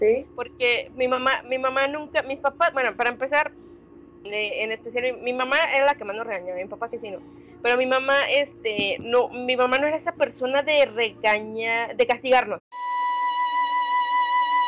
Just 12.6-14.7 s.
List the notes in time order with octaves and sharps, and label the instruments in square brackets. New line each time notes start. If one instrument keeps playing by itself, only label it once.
[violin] B5